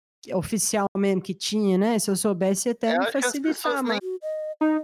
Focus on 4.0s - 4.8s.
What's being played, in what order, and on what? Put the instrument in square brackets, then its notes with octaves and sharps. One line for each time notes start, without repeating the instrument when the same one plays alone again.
[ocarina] F#4
D#5
[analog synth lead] D#4 [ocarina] D#5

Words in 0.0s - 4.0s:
oficial mesmo que tinha, né? Se eu soubesse, até Eu me facilitar mais.